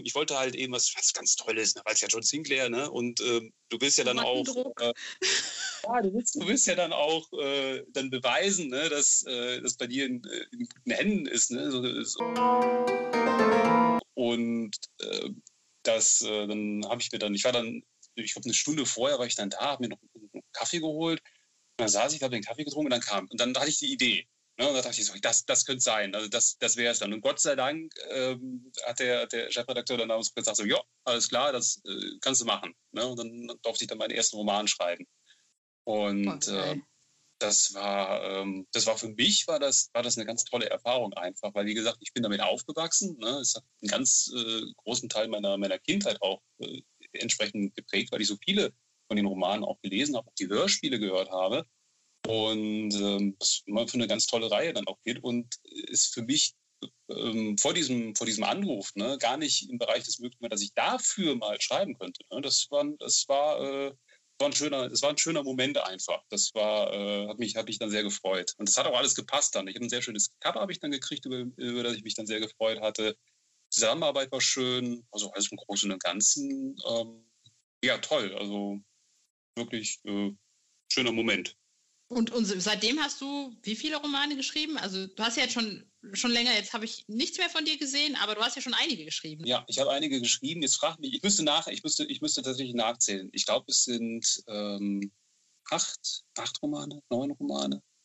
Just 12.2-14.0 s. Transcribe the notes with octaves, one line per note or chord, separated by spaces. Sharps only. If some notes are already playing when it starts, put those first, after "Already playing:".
Already playing: E3 A#3 A#4
B3
G4
G4
A#3 D#4 A#4
C4 C5
F3 A3 A4
A#3 A#4
E3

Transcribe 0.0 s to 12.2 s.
Ich wollte halt eben was, was ganz Tolles, ne? weil es ja John Sinclair, ne? Und ähm, du willst ja dann auch. Äh, ja, du willst, du willst ja dann auch äh, dann beweisen, ne, dass äh, das bei dir in, äh, in, guten Händen ist, ne?